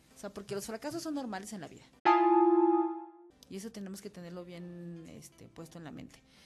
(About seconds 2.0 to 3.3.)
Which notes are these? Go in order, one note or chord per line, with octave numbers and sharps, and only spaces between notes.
E4 F4 G#5 A5 D#6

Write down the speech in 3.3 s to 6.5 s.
Y eso tenemos que tenerlo bien este, puesto en la mente.